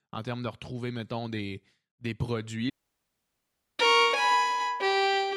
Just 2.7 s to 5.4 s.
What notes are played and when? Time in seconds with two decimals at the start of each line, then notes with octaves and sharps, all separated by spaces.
3.79 A#4 C#6
4.15 G#5 B5
4.80 G4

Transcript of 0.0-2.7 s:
en termes de retrouver, mettons, des, des produits.